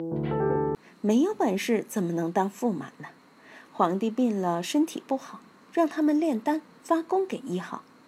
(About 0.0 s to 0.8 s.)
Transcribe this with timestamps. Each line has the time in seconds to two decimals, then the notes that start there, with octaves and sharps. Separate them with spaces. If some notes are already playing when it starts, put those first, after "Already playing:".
Already playing: E3
0.11 D2
0.31 A4
0.40 G4
0.49 D3 A4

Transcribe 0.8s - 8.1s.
没有本事怎么能当驸马呢？皇帝病了，身体不好，让他们炼丹发功给医好。